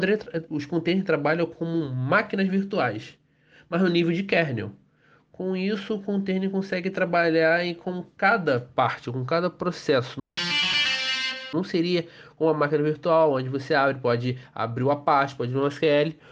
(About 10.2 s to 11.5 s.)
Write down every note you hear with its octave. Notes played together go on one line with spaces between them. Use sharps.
F3
D4
F#3
D4
C4